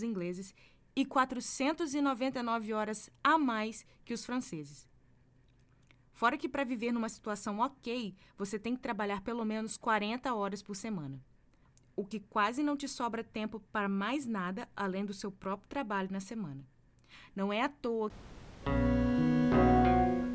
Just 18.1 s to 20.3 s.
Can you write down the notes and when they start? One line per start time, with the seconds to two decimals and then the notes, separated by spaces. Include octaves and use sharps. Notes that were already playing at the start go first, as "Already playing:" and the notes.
18.66 A#1 C#3 B3 C#5
19.18 D#3
19.52 A#1 D#2 C#3 F#4
19.85 F3